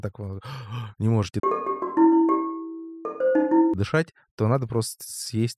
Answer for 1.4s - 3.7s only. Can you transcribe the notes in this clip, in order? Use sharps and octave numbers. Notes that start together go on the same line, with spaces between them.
G4
A4
G4
F#4
E4
E4
G4
A4
C5
D#4
E4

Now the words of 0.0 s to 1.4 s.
так вот, не можете